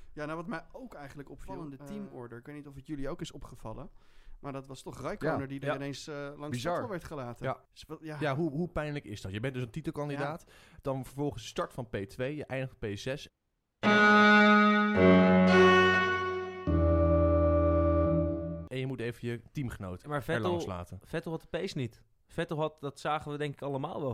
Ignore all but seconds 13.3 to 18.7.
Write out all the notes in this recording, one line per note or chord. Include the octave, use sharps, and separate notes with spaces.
G#3
F#2
F#4
E2 D4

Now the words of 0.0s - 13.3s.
Ja, nou wat mij ook eigenlijk opviel, de Eh, teamorder. Ik weet niet of het jullie ook is opgevallen. Maar dat was toch Rijkonen Ja, die er ja. ineens eh, langs Bizar. Vettel werd gelaten. Ja. Dus ja. Ja, hoe, hoe pijnlijk is dat? Je bent dus een titelkandidaat. Dan vervolgens start van P2. Je eindigt op P6.